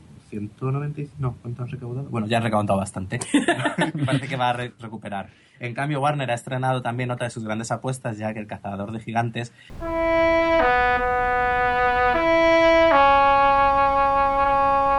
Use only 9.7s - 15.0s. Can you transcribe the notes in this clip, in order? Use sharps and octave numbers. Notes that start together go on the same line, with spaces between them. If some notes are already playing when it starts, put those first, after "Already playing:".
E4
B3
B3
E4
C#4
C#4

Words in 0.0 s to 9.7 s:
195, no, ¿cuánto han recaudado? Bueno, ya han recaudado bastante. Parece que va a re- recuperar. En cambio, Warner ha estrenado también otra de sus grandes apuestas, ya que El Cazador de Gigantes,